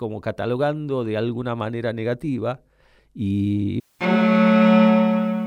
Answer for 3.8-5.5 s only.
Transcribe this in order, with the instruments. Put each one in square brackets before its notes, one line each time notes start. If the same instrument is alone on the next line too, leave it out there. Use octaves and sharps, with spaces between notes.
[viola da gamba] F#3 A3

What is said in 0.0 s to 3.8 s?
como catalogando de alguna manera negativa y,